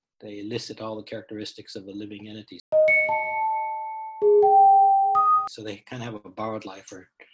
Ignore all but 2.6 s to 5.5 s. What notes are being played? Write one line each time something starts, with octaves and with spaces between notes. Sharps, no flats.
D#5
C#7
A5
G#4
G5
D#6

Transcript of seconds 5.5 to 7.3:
So they kind of have a borrowed life or